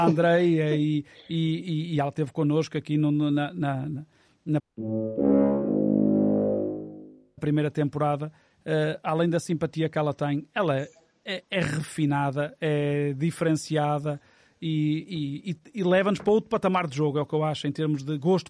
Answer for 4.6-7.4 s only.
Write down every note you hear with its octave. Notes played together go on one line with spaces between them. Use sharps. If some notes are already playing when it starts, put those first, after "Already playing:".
A2
C#2
G#1